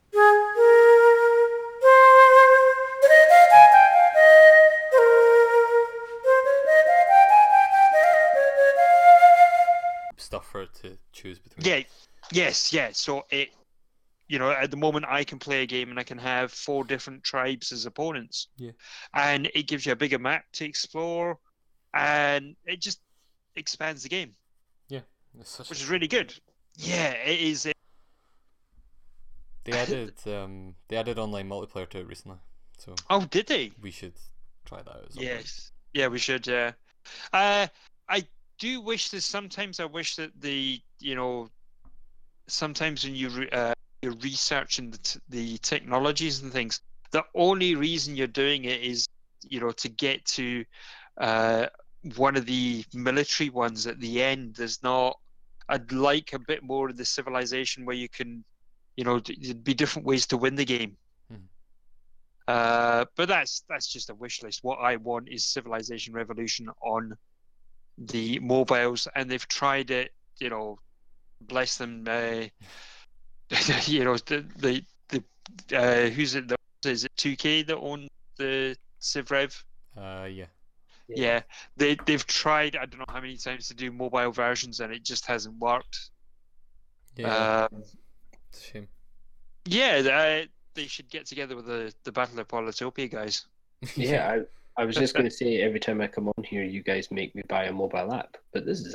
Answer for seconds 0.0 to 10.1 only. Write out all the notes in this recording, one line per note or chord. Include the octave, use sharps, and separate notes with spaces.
G#4
A#4
C5
C#5
D#5
F5
G#5
G5
F5
D#5
C5
A#4
C5
C#5
D#5
F5
G5
G#5
G5
G5
D#5
F5
D#5
C#5
C#5
F5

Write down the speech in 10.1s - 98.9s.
stuff for it to choose between. Yeah, yes, yeah. So it, you know, at the moment I can play a game and I can have four different tribes as opponents. Yeah. And it gives you a bigger map to explore, and it just expands the game, It's such which a- is really good. Yeah, it is. uh, They added um they added online multiplayer to it recently, so Oh, did they? we should try that out. at some. Yes. Yeah, we should. Yeah. Uh, I do wish that sometimes I wish that the you know sometimes when you re- uh, you're researching the, t- the technologies and things, the only reason you're doing it is you know to get to uh, one of the military ones at the end. There's not. I'd like a bit more of the civilization where you can, you know, there'd be different ways to win the game. Uh, but that's that's just a wish list. What I want is Civilization Revolution on the mobiles, and they've tried it. You know, bless them. Uh, you know, the the, the uh, who's it? Is it 2K that own the Civ Rev? Uh, yeah. Yeah. they they've tried. I don't know how many times to do mobile versions, and it just hasn't worked. Yeah. Um, it's a shame. yeah, uh, they should get together with the the Battle of Polytopia guys. Yeah, I, I was just going to say every time I come on here, you guys make me buy a mobile app, but this is